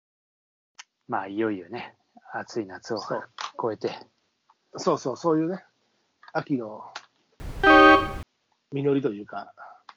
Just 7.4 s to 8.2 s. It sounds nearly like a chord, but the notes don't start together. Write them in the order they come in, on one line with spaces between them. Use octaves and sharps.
G4 D#4 C#5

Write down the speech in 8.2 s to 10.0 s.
実りというか、